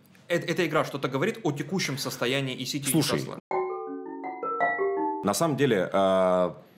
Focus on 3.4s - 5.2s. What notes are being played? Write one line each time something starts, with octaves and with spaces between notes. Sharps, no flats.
F#4 G5
A4
C#4
E4
F4 F#5
A#4
D4 F5
G4
D#4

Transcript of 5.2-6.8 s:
на самом деле э,